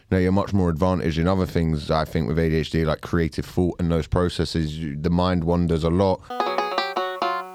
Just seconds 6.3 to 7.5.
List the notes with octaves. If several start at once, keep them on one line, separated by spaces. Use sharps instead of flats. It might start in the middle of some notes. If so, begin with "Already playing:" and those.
Already playing: B3
G#4
F#3
G#4
F#3
G4
F#3 F#4
F#3 F4